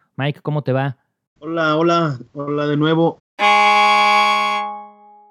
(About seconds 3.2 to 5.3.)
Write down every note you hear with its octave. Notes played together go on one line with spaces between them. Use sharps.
G#3 C#6